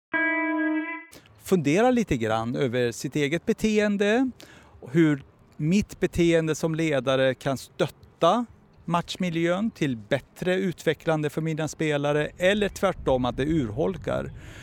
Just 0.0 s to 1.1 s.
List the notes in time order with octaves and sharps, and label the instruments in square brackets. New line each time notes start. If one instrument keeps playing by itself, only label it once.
[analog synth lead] D#4 [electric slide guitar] E4